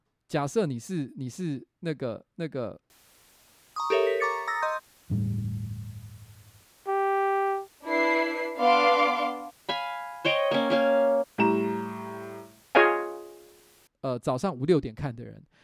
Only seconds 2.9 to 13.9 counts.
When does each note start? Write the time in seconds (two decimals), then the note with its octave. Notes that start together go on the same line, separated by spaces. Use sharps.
3.76 A#5 C#6 D#6
3.90 G4 A4 A#4 C#5 E5
4.07 B6
4.20 A#5 C#6 D6 A6 C#7
4.48 A#5 D#6 E6 A6 A#6
4.62 D#5 C6 D#6 G6
5.10 G1 E2 A2 G3
6.88 G4
7.86 D4 E4 B4 C7
8.59 B3 D4 F5 C6 D6
9.69 F5 G#5 B5
10.25 C5 C#5 D#5 G5
10.51 A#3 C#4
10.70 A#3 C#4 F5
11.38 A2 G3 A#5 E7
12.75 F4 G#4 C#5 D#5 F5 G#5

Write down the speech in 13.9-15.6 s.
呃，早上五六点看的人，